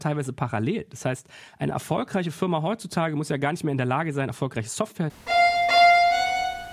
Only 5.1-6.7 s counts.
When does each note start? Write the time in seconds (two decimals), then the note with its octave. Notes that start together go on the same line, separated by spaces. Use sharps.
5.27 F5
5.69 F5
6.11 F#5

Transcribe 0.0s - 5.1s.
teilweise parallel. Das heißt, eine erfolgreiche Firma heutzutage muss ja gar nicht mehr in der Lage sein, erfolgreiche Software